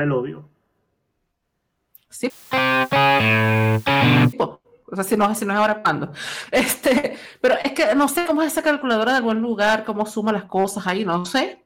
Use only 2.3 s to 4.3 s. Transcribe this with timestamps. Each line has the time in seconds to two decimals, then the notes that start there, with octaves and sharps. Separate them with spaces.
2.53 C4 G4
2.93 C#4 G#4
3.20 A2
3.87 C#3 C#4
4.02 B2 D3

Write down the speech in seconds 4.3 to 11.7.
pues. O sea, si no, si no es ahora cuando. Este, pero es que no sé cómo es esa calculadora de algún lugar, cómo suma las cosas ahí, no sé.